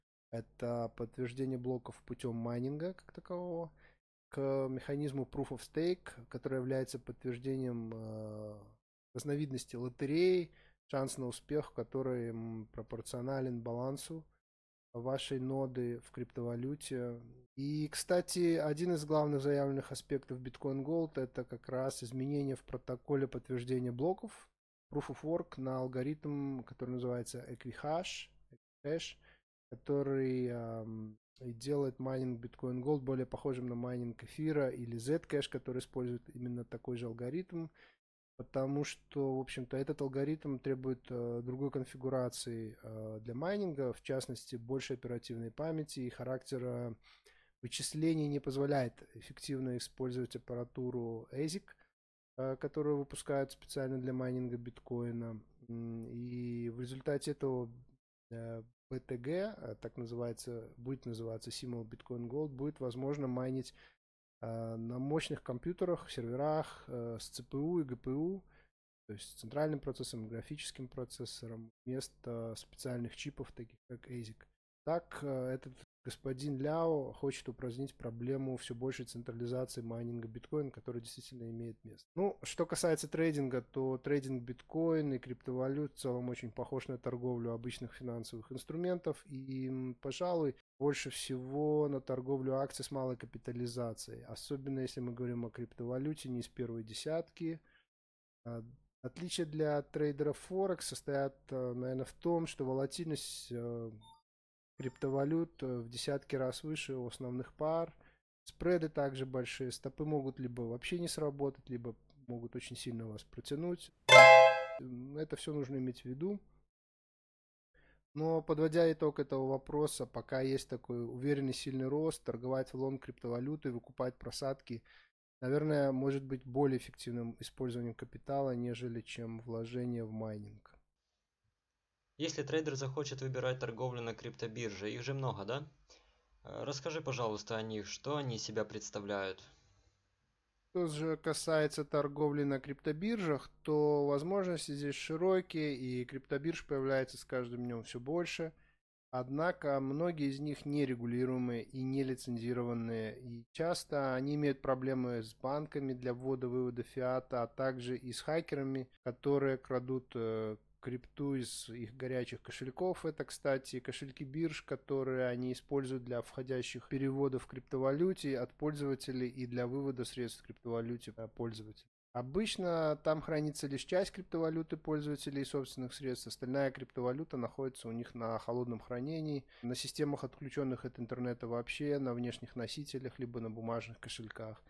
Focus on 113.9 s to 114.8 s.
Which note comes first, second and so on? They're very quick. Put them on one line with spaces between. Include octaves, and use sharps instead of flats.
A5 C5 E5 G#5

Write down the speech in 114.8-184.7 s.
Это все нужно иметь в виду. Но подводя итог этого вопроса, пока есть такой уверенный сильный рост, торговать в лонг криптовалюты, выкупать просадки, наверное, может быть более эффективным использованием капитала, нежели чем вложение в майнинг. Если трейдер захочет выбирать торговлю на криптобирже, их же много, да? Э, расскажи, пожалуйста, о них, что они себя представляют. Что же касается торговли на криптобиржах, то возможности здесь широкие, и криптобирж появляется с каждым днем все больше. Однако многие из них нерегулируемые и нелицензированные, и часто они имеют проблемы с банками для ввода-вывода фиата, а также и с хакерами, которые крадут э, крипту из их горячих кошельков. Это, кстати, кошельки бирж, которые они используют для входящих переводов в криптовалюте от пользователей и для вывода средств в криптовалюте пользователей. Обычно там хранится лишь часть криптовалюты пользователей собственных средств, остальная криптовалюта находится у них на холодном хранении, на системах, отключенных от интернета вообще, на внешних носителях, либо на бумажных кошельках.